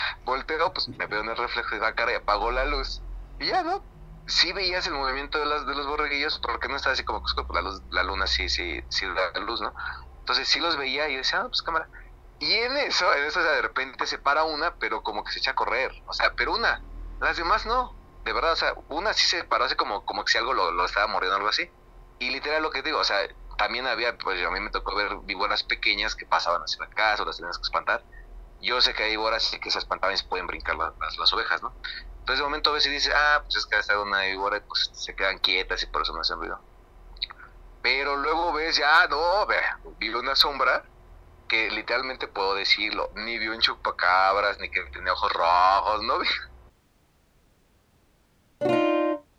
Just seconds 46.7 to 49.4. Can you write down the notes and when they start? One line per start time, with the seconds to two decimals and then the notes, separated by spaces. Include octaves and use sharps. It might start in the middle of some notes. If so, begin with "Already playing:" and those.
48.61 D4
48.65 F#4
48.69 F4
48.73 D#4